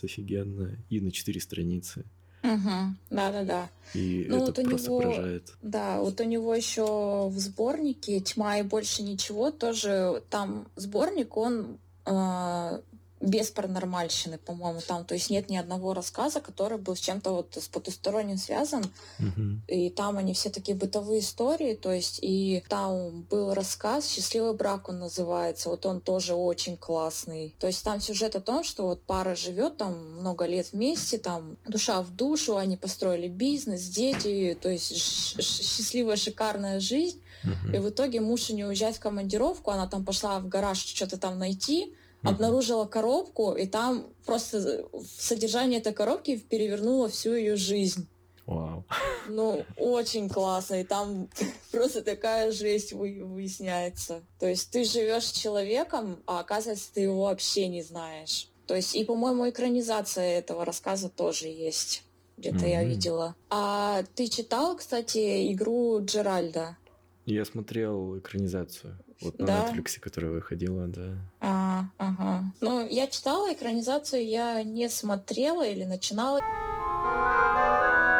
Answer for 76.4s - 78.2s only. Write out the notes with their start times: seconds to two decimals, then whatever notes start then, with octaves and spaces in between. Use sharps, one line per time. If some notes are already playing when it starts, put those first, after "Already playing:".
Already playing: A4
76.53 G#4
76.78 F4
77.03 B3 G#4 A#4
77.25 B4
77.29 G#4 A#4 C5
77.55 B3 C5 D5
77.73 C5
77.80 E4 B4 C#5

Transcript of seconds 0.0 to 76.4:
офигенно и на 4 страницы. Мгм. Да-да-да. И Ну, это вот просто него- поражает. Да, вот у него еще в сборнике «Тьма и больше ничего» тоже там сборник, он э, без паранормальщины, по-моему, там. То есть нет ни одного рассказа, который был с чем-то вот с потусторонним связан. Мгм. И там они все такие бытовые истории, то есть и там был рассказ «Счастливый брак» он называется, вот он тоже очень классный. То есть там сюжет о том, что вот пара живет там много лет вместе, там душа в душу, они построили бизнес, дети, то есть счастливая, шикарная жизнь. Мгм. И в итоге муж у нее уезжает в командировку, она там пошла в гараж что-то там найти. Обнаружила коробку, и там просто содержание этой коробки перевернуло всю ее жизнь. Вау. Ну, очень классно. И там просто такая жесть вы- выясняется. То есть ты живешь с человеком, а оказывается, ты его вообще не знаешь. То есть, и, по-моему, экранизация этого рассказа тоже есть. Где-то я Мгм. видела. А ты читал, кстати, игру Джеральда? Я смотрел экранизацию. Вот на Да? Netflix, которая выходила, да. А, ага. Ну, я читала экранизацию, я не смотрела или начинала